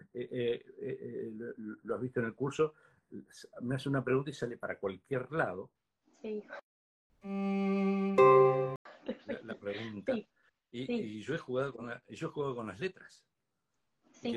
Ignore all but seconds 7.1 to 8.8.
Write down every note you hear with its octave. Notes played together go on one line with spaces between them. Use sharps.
G3
C#3 G4 C5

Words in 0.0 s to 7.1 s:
eh, eh, lo, has visto en el curso, me hace una pregunta y sale para cualquier lado. Sí.